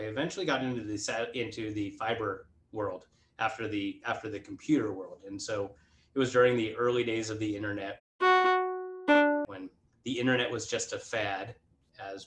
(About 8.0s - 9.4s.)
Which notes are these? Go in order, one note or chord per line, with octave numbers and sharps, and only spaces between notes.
F#4
D4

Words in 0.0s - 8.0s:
eventually got into the into the fiber world after the after the computer world, and so it was during the early days of the internet